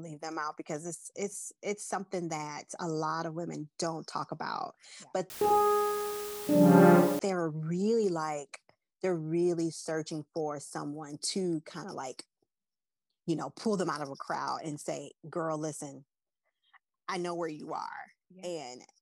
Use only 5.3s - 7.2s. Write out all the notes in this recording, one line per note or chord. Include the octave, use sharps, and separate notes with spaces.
G#4
C#3 F3 G3 D4